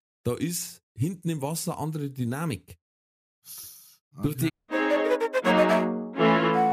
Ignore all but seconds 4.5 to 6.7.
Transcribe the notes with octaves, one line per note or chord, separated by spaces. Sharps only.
C4 D#4 G#4 C5 C#5
D5
A#4
B4
A#4
C5
F#3 A#3 D#4 G#4 C#5
D#5
E5
E3 A3 C#4 F4
F#5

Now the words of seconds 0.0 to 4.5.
da ist hinten im Wasser andere Dynamik. Durch die Okay.